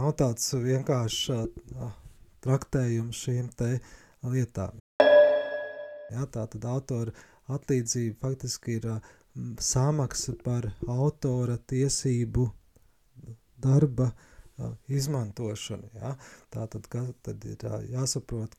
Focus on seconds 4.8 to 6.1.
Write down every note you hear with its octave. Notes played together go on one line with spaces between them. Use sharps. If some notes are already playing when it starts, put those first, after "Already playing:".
D5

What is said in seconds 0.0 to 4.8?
nav tāds vienkāršs uh, traktējums šīm te lietām.